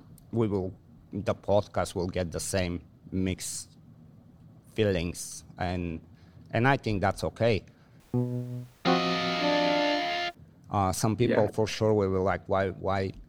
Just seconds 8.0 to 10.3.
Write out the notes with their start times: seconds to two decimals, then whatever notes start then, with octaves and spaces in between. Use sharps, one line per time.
8.14 B2
8.86 F3 C4 F4 F#4 D#5
9.38 D4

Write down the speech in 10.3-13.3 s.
Uh, some people, yeah. for sure, will be like, why, why